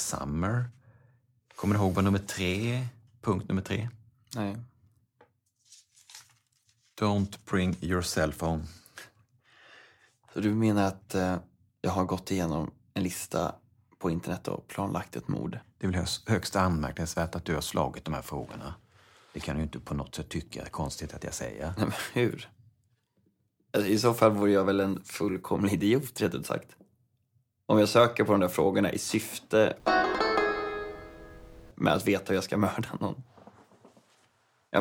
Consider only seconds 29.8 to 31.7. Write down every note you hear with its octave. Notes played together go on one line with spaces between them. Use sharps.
E3 C4 D#4 F#4
G#4
C5
A4
G#4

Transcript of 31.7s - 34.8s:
med att veta hur jag ska mörda någon. Ja,